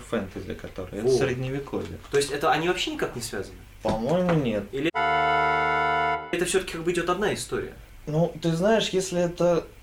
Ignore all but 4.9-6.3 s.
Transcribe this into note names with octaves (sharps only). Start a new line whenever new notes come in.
D#2 A4 F5 F#5 B5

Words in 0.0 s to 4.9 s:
Fantasy, который вот. это средневековье. То есть это они вообще никак не связаны? По-моему, нет. Или